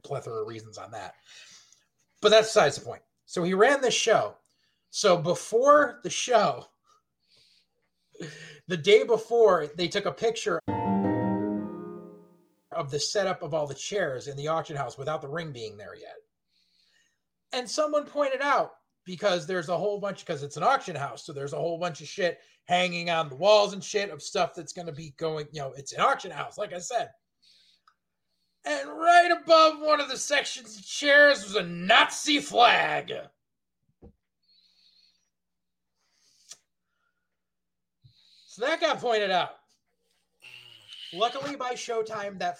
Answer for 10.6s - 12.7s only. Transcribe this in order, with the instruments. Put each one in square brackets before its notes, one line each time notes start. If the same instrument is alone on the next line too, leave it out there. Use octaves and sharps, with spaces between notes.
[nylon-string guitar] A#2 A#3 D4
G3
A#2 C4 D#4
G3
G#3
F3